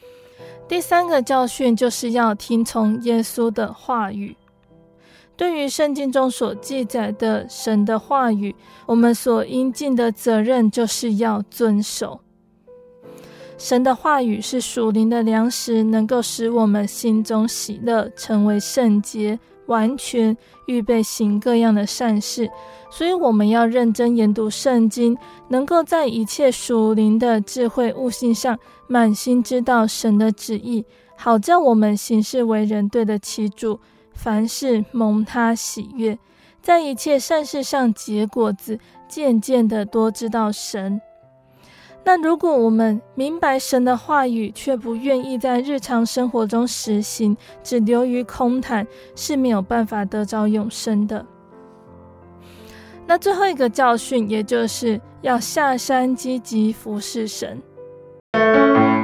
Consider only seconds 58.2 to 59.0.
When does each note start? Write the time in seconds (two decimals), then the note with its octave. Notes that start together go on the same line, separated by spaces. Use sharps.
58.34 A3
58.54 C#4
58.75 A2